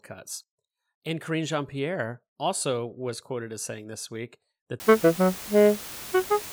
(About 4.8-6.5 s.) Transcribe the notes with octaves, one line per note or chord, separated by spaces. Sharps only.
A3
E3
F#3
G#3
F#4
G#4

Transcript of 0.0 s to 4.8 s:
cuts. And Karine Jean Pierre also was quoted as saying this week that